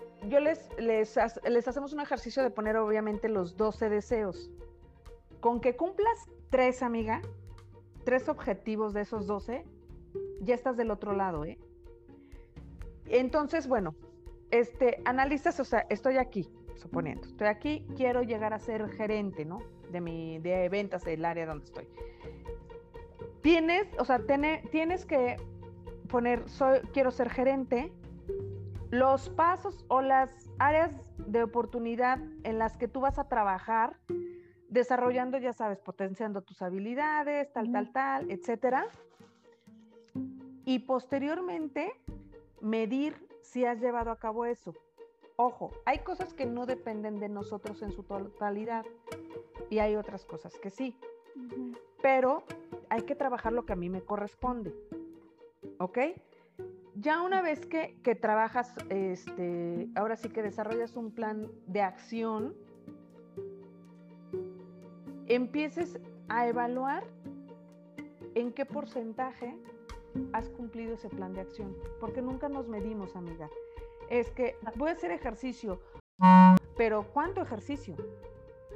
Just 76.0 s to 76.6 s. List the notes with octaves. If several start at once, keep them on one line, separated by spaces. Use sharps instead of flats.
F#3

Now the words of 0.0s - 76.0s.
yo les, les, les hacemos un ejercicio de poner obviamente los 12 deseos. Con que cumplas tres, amiga, tres objetivos de esos 12, ya estás del otro lado, ¿eh? Entonces, bueno, este, analizas, o sea, estoy aquí, suponiendo, estoy aquí, quiero llegar a ser gerente, ¿no? De mi, de ventas del área donde estoy. Tienes, o sea, tiene- tienes que poner, soy, quiero ser gerente, los pasos o las áreas de oportunidad en las que tú vas a trabajar, desarrollando, ya sabes, potenciando tus habilidades, tal, tal, tal, etcétera. Y posteriormente, medir si has llevado a cabo eso. Ojo, hay cosas que no dependen de nosotros en su totalidad y hay otras cosas que sí. Pero hay que trabajar lo que a mí me corresponde. ¿Ok? Ya una vez que, que trabajas, este, ahora sí que desarrollas un plan de acción, empieces a evaluar en qué porcentaje has cumplido ese plan de acción, porque nunca nos medimos, amiga. Es que voy a hacer ejercicio,